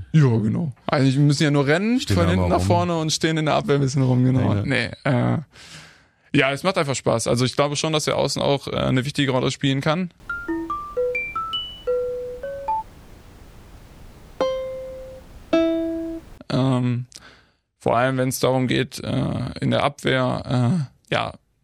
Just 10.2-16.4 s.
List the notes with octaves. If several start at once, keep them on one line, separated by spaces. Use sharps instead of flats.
F6
E4
D6
B4
D7
E6
F#7
B4
C#5
A5
C5
E4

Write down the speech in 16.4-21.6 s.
Ähm, vor allem, wenn es darum geht, äh, in der Abwehr, äh, ja,